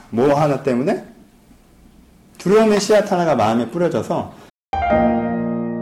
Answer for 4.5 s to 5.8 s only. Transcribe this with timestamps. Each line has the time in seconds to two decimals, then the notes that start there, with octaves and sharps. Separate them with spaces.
4.73 G5
4.82 F5
4.90 A#2 F3 A#3 D#5